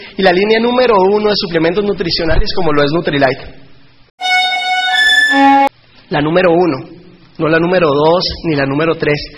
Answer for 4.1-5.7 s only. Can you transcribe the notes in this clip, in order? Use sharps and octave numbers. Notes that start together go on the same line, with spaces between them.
F#5
F#5
A6
C#4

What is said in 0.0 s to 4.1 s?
y la línea número uno de suplementos nutricionales como lo es Nutrilite.